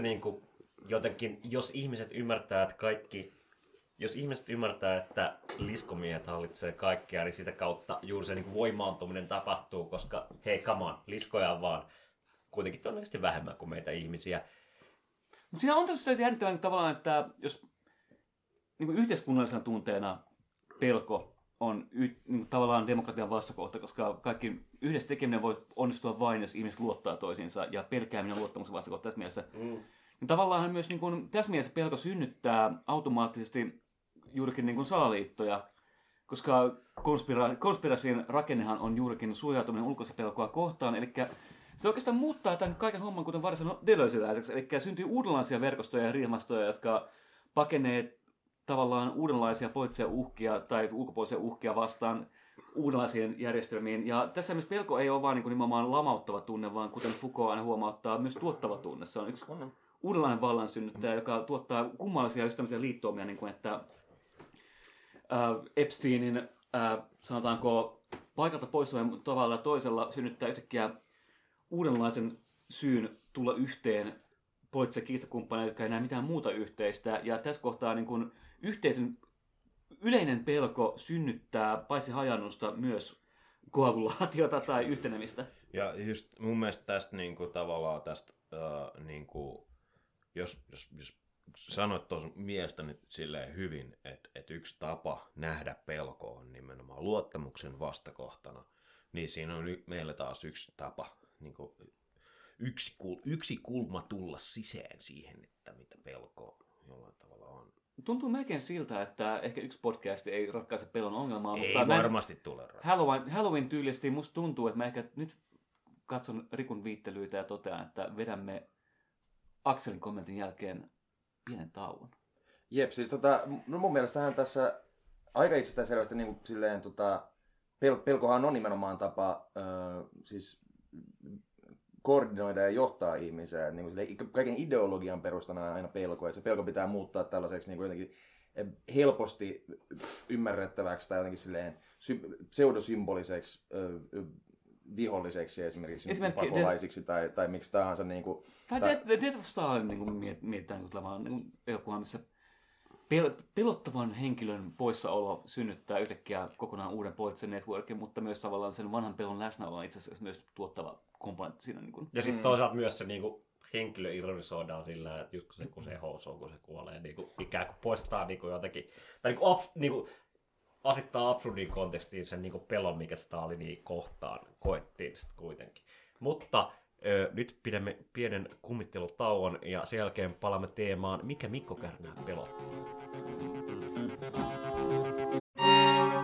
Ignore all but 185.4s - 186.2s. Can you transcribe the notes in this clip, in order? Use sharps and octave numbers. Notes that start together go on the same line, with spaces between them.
C#3 G3 C#4 A#5